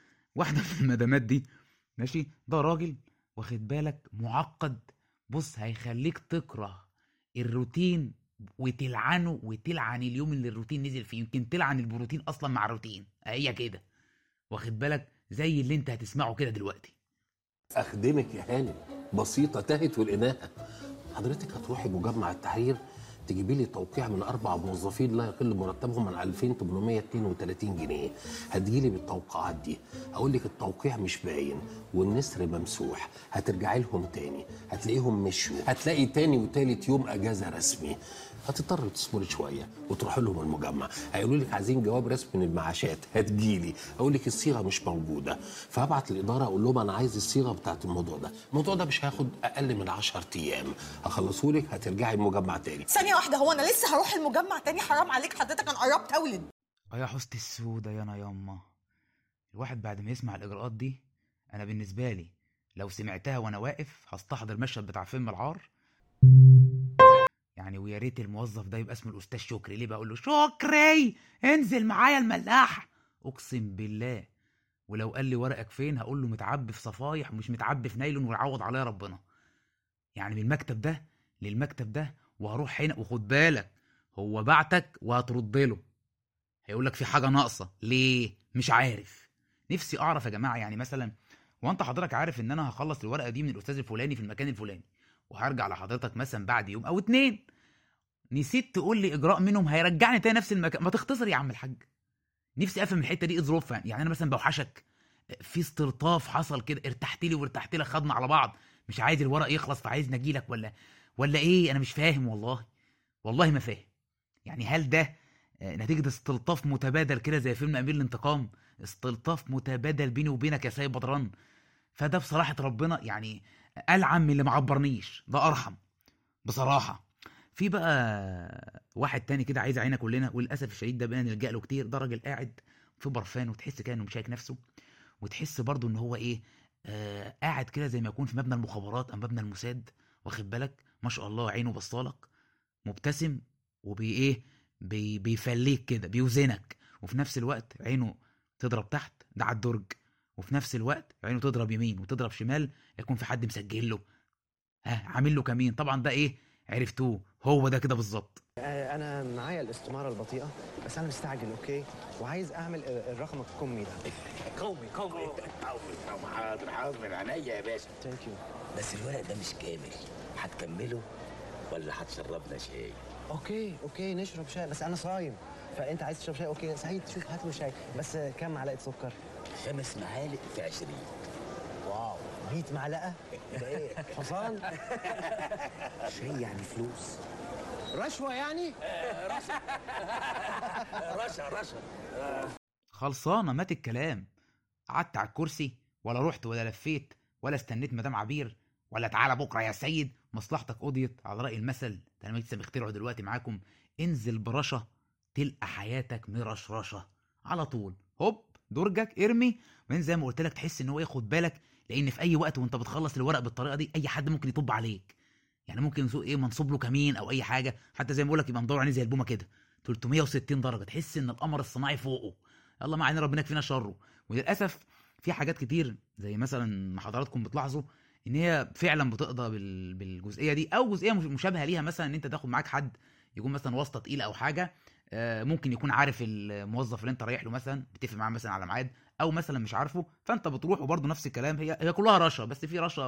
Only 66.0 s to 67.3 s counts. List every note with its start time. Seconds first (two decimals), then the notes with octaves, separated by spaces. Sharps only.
66.23 C3
66.99 C5